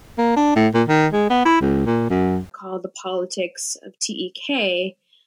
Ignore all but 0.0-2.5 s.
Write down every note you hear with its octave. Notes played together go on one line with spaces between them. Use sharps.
A#3
D4
A2
A#2
D#3
G#3
B3
E4
C#2
A#2
F#2